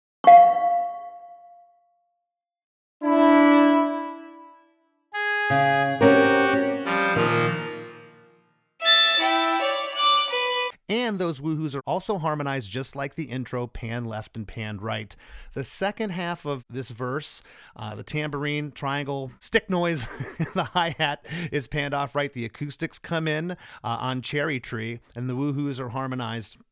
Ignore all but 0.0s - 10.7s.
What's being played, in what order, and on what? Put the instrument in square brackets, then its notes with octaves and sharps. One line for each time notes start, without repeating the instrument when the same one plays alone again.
[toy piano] F5 C#6
[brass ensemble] D4 E4
[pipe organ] G#4
[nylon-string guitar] C#3
[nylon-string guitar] C4 C#4 A#4 [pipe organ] F#4 G4
[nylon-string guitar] C#4
[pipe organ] F3 G3
[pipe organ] A#2 F3 [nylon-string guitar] D#3
[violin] E5 A6
E4 G5
C#5 D5
D6 F#6
B4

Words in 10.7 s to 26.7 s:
and those woohoos are also harmonized just like the intro, pan left and pan right. The second half of this verse, uh, the tambourine, triangle, stick noise, the hi hat is panned off right. The acoustics come in uh, on Cherry Tree, and the woohoos are harmonized.